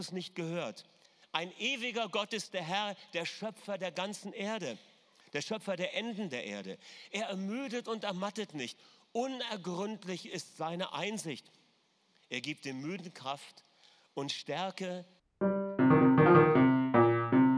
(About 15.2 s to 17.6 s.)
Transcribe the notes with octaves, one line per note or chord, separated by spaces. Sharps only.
G3
C3
D#3
C3
D#3
F3
D#3
C3
A#2
C3